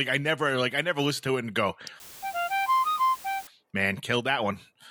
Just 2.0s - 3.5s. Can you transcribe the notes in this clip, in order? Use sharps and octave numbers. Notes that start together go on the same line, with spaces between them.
G5
F5
G5
C6
D#6
C6
G5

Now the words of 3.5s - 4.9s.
man, killed that one.